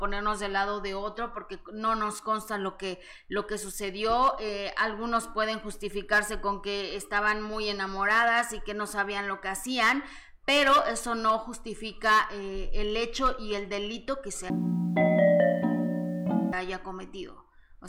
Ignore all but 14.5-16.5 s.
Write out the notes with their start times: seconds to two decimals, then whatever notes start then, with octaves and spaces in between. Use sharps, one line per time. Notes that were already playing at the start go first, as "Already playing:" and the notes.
Already playing: F3 A#3 D4
14.96 F3 A#3 D4 D#5
15.18 D5
15.40 C#5
15.62 F3 A#3 D4
16.26 F#3 A3 C4